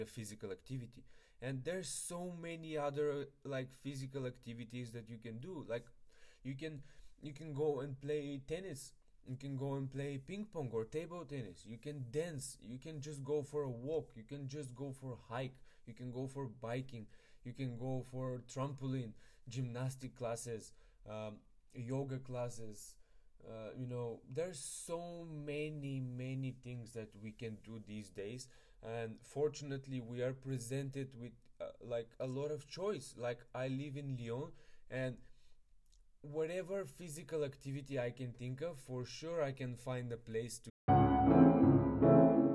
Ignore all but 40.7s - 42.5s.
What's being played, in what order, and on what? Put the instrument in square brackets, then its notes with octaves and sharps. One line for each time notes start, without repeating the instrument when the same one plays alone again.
[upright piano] C#2 F#5
C#3 E3 A3 C4
C#2
C#3 E3 A3 C4